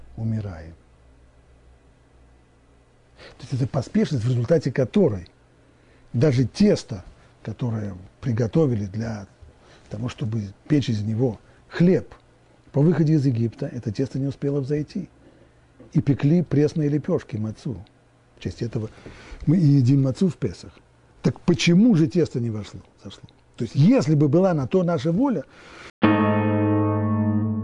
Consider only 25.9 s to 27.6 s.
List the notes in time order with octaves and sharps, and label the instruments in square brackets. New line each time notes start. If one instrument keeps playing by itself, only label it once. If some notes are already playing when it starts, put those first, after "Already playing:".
[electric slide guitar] G#2 A3 D#4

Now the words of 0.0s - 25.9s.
умираем. То есть это поспешность, в результате которой даже тесто, которое приготовили для того, чтобы печь из него хлеб, по выходе из Египта это тесто не успело взойти. И пекли пресные лепешки мацу. В честь этого мы и едим мацу в Песах. Так почему же тесто не вошло, зашло? То есть, если бы была на то наша воля,